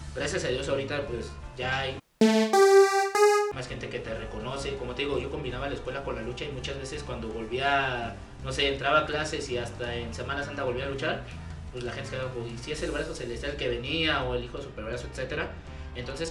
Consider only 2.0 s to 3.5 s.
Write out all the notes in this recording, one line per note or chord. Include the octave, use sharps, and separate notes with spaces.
A3
G4
G#4